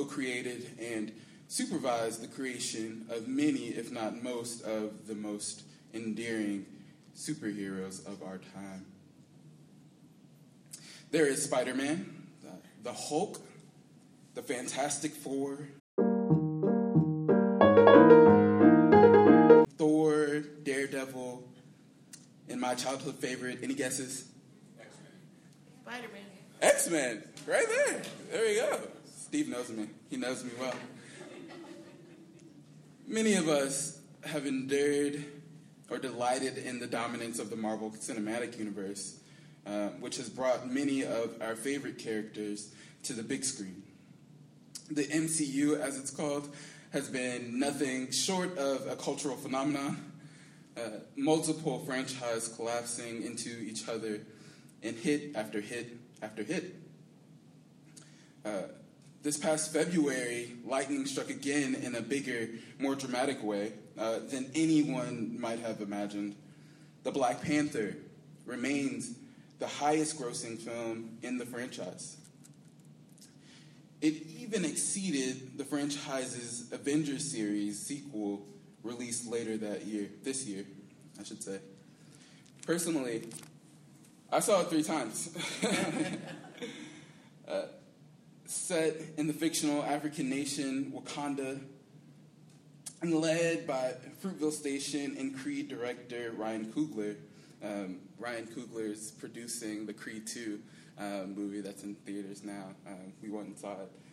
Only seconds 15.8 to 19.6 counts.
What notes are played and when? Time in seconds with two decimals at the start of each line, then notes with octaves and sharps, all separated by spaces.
15.98 G3 A#3
16.30 D#3
16.63 G3 A#3
16.95 D#3
17.29 G3 A#3
17.61 G#2 C#5
17.77 A#4
17.87 C#5
17.93 E3 A#3 D#4 B4
18.10 A#4
18.26 G#2
18.60 E3 A#3 D#4
18.92 G#2 G#4
19.03 A#4
19.14 G#4
19.25 E3 A#3 D#4
19.50 A#4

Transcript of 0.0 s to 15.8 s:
created, and supervised the creation of many, if not most, of the most endearing superheroes of our time. There is Spider Man, the, Hulk, the Fantastic Four,